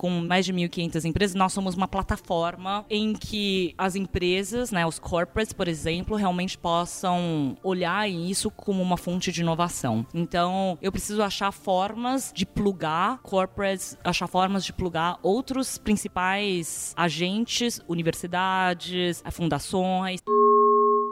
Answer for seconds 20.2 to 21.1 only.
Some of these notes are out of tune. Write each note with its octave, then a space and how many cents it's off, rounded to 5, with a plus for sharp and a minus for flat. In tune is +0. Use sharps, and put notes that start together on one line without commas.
A#3 +0 G#4 +0 C#6 -45